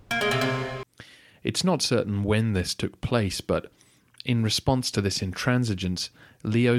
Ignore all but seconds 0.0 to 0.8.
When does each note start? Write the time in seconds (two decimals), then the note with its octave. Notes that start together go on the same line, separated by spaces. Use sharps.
0.11 A#3
0.21 G#3
0.31 C3
0.41 C3